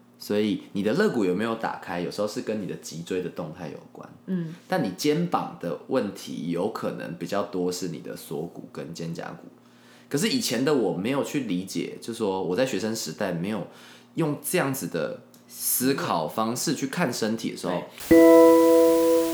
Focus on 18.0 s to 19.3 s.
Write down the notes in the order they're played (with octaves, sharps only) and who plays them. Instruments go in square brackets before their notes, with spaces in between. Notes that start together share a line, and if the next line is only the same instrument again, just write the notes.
[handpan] E4 [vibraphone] B4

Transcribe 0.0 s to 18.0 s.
所以你的肋骨有没有打开，有时候是跟你的脊椎的动态有关。嗯。但你肩膀的问题有可能比较多是你的锁骨跟肩胛骨。可是以前的我没有去理解，就是说我在学生时代没有用这样子的思考方式去看身体的时候，